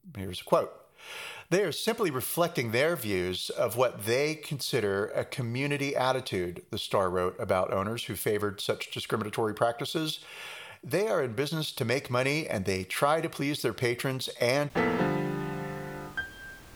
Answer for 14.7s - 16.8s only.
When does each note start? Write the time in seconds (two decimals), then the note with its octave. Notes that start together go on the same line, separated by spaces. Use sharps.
14.75 F1 A2 A#3 B3 A4 B6
14.98 D3 F3 G3
16.17 G6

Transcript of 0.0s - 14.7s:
Here's a quote. They are simply reflecting their views of what they consider a community attitude, the Star wrote about owners who favored such discriminatory practices. They are in business to make money and they try to please their patrons, and